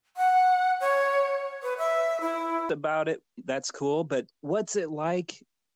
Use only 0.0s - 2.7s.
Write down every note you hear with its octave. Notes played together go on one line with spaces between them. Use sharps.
F#5
C#5
B4
E5
E4